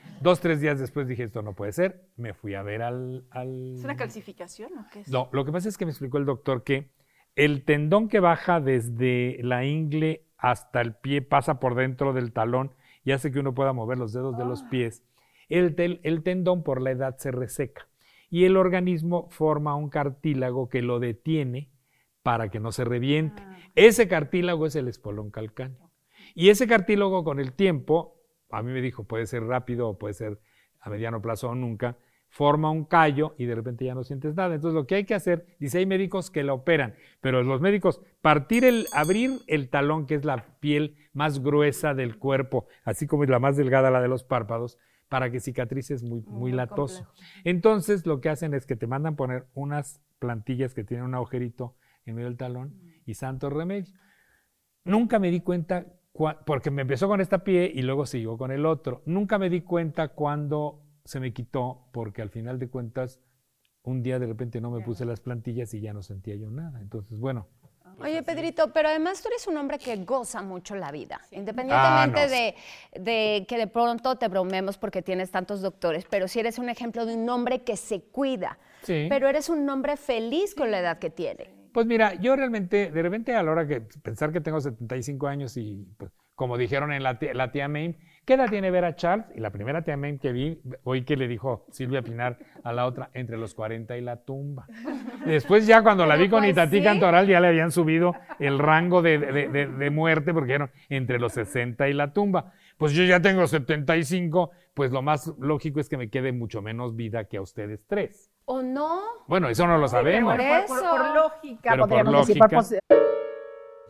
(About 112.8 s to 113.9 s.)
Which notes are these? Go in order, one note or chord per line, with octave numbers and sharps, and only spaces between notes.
A4 A#4 C#5 D5